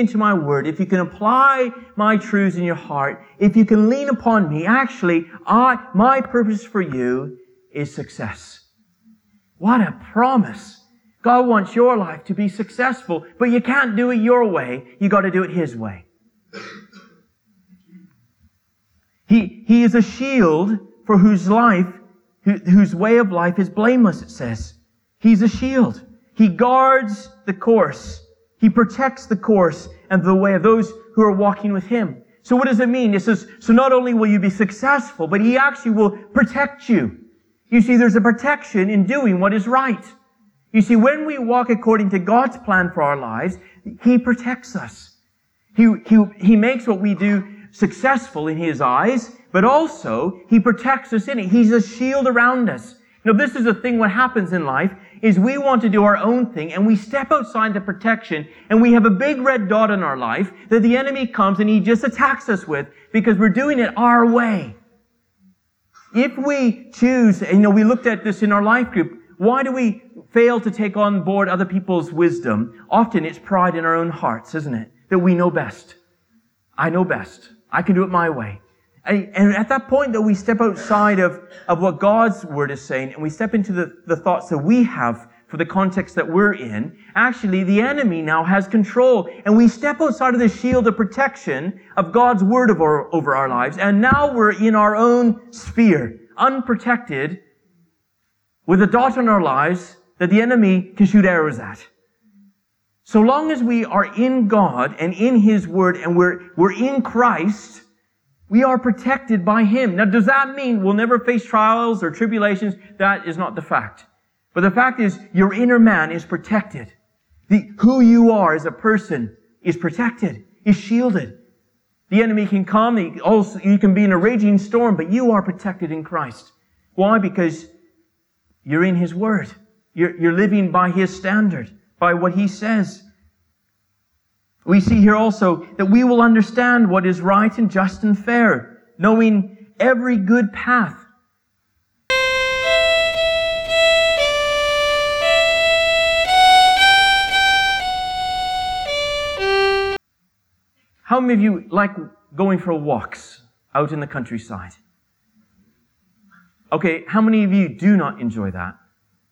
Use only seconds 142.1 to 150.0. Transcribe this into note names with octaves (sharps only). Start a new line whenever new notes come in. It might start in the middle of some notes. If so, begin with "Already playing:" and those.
Already playing: C5
E5
E5
E5
D5
E5
F#5
G5
G5
F#5
D5
G4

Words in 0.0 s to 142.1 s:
into my word, if you can apply my truths in your heart, if you can lean upon me, actually, I, my purpose for you is success. What a promise. God wants your life to be successful, but you can't do it your way. You gotta do it His way. He, he is a shield for whose life whose way of life is blameless, it says. He's a shield. He guards the course. He protects the course and the way of those who are walking with him. So what does it mean? It says, so not only will you be successful, but he actually will protect you. You see, there's a protection in doing what is right. You see, when we walk according to God's plan for our lives, he protects us. He, he, he makes what we do successful in his eyes, but also he protects us in it. He's a shield around us. Now, this is the thing what happens in life is we want to do our own thing and we step outside the protection and we have a big red dot in our life that the enemy comes and he just attacks us with because we're doing it our way. If we choose, you know, we looked at this in our life group, why do we fail to take on board other people's wisdom? Often it's pride in our own hearts, isn't it? That we know best. I know best. I can do it my way. And at that point that we step outside of, of what God's word is saying and we step into the, the thoughts that we have for the context that we're in, actually the enemy now has control. And we step outside of the shield of protection of God's word over, our lives. And now we're in our own sphere, unprotected, with a dot on our lives that the enemy can shoot arrows at. So long as we are in God and in His Word and we're, we're in Christ, we are protected by Him. Now, does that mean we'll never face trials or tribulations? That is not the fact. But the fact is, your inner man is protected. The, who you are as a person is protected, is shielded. The enemy can come, he also, you can be in a raging storm, but you are protected in Christ. Why? Because you're in His Word. You're, you're living by His standard, by what He says. We see here also that we will understand what is right and just and fair, knowing every good path.